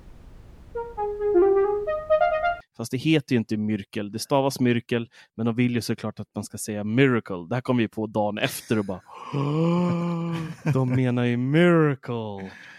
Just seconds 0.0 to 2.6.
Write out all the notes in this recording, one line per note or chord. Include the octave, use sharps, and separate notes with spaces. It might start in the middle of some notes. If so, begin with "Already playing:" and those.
A#4
G#4
G#4
F4
G4
G4
G#4
D#5
D#5
F5
D#5
F5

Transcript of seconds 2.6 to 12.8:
Fast det heter ju inte Myrkel, det stavas Myrkel, men de vill ju såklart att man ska säga Miracle. Det här kom vi på dagen efter och bara, de menar ju Miracle.